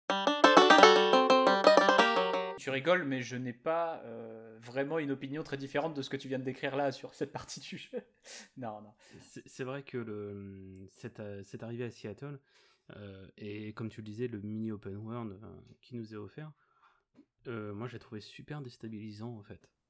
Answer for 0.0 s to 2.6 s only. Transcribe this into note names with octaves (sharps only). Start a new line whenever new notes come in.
G3
D4
D4 A4 C5
D4 F#4 A4
D#4 G4
G3 F#4 A4
G3
C4
C4
G3
G3 D#5
G3 D5
C5
A#3 G4 A#4
F#3
F#3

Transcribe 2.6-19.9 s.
Tu, rigoles, mais je n'ai pas vraiment une opinion très différente de ce que tu viens de décrire là sur cette partie du jeu. non, non. C'est vrai que le, cette, cette arrivée à Seattle, euh, et comme tu le disais, le mini open world euh, qui nous est offert, euh, moi j'ai trouvé super déstabilisant en fait.